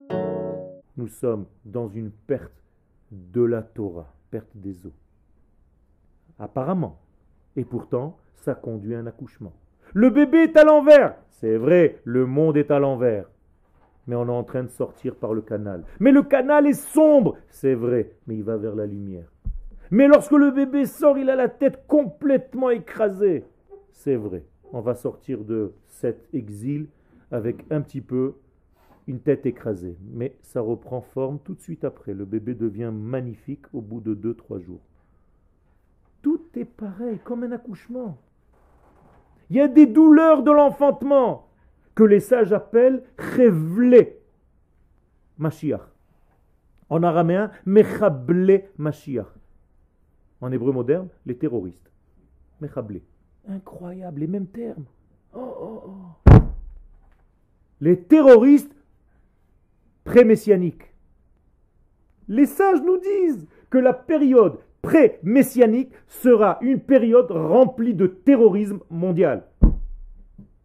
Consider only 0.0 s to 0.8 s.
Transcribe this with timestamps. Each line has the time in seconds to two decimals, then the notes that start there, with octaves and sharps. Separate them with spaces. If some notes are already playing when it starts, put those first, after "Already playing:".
Already playing: C#4
0.10 F#2 D#3 F#3 A3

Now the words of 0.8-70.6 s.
nous sommes dans une perte de la Torah, perte des os. Apparemment. Et pourtant, ça conduit à un accouchement. Le bébé est à l'envers. C'est vrai, le monde est à l'envers mais on est en train de sortir par le canal. Mais le canal est sombre, c'est vrai, mais il va vers la lumière. Mais lorsque le bébé sort, il a la tête complètement écrasée. C'est vrai, on va sortir de cet exil avec un petit peu une tête écrasée. Mais ça reprend forme tout de suite après. Le bébé devient magnifique au bout de 2-3 jours. Tout est pareil, comme un accouchement. Il y a des douleurs de l'enfantement que les sages appellent révélé Mashiach. En araméen, Mechable Mashiach. En hébreu moderne, les terroristes. Mechable. Incroyable, les mêmes termes. Oh, oh, oh. Les terroristes pré-messianiques. Les sages nous disent que la période pré-messianique sera une période remplie de terrorisme mondial.